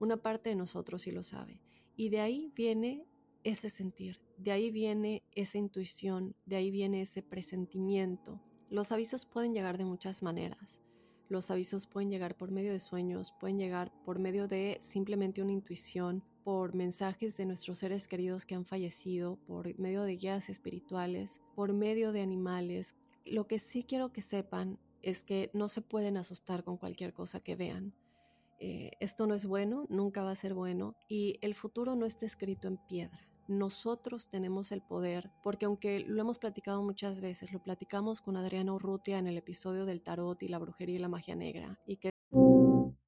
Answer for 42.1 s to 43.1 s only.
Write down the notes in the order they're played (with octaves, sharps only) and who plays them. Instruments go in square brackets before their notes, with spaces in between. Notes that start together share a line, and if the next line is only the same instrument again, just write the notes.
[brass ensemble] C2 B2 F#3 C4